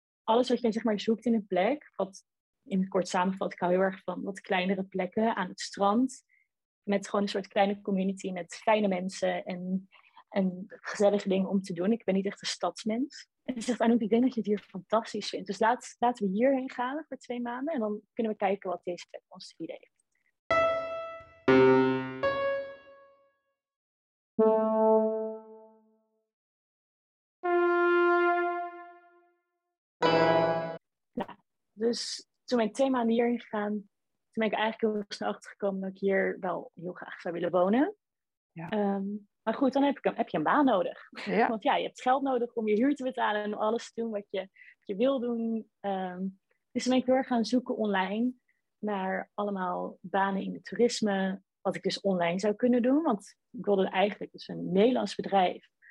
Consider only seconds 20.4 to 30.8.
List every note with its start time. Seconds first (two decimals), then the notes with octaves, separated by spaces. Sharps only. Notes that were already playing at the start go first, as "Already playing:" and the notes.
20.51 E5
21.48 C3
22.23 C#5
24.38 A3
27.45 F4
30.02 A#1 E3 E4 B4